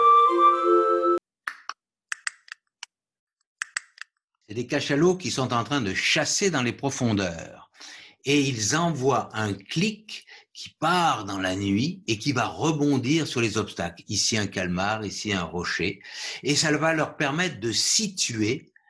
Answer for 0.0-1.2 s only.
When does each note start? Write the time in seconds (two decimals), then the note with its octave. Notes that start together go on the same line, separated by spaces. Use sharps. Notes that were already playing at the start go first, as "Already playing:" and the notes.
Already playing: A#4 D6
0.26 F4 C5 C6
0.38 D6
0.51 E6
0.63 F4 A4 C5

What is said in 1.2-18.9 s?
C'est des cachalots qui sont en train de chasser dans les profondeurs. Et ils envoient un clic qui part dans la nuit et qui va rebondir sur les obstacles. Ici un calmar, ici un rocher. Et ça va leur permettre de situer